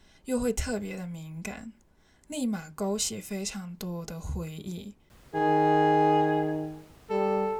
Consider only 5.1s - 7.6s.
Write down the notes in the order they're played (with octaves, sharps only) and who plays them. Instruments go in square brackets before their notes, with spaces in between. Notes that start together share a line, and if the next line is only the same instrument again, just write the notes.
[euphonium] D#3 [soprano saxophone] G#4
[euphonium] G3 [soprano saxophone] A4